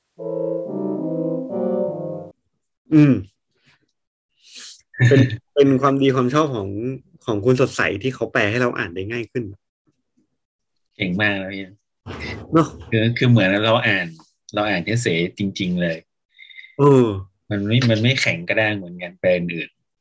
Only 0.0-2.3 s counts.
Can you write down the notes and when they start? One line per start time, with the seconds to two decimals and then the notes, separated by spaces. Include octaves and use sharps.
0.19 E3 E4 A4 A#4 C5 C#5
0.66 C#3 F#3 G3 A3 D#4
0.98 E3 C4 D#4
1.50 A#2 F#3 G3 A#3 C5 D5
1.86 G2 D#3 F3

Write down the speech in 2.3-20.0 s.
อืมเป็นเป็นความดีความชอบของของคุณสดใสที่เขาแปลให้เราอ่านได้ง่ายขึ้นเก่งมากแล้วเนี่ยเนาะคือคือเหมือนเราอ่านเราอ่านเทเสจริง ๆ เลยเออมันไม่มันไม่แข็งกระด้างเหมือนกันแปลอื่น